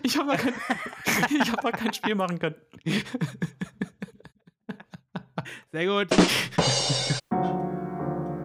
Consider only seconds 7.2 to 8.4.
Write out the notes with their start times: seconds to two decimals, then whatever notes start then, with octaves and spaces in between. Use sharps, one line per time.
7.31 D#2 D3 F3 F#3 F#4
7.99 D#2 D3 F3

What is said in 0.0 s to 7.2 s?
ich habe mal, kein, ich hab mal kein Spiel machen können. Sehr gut.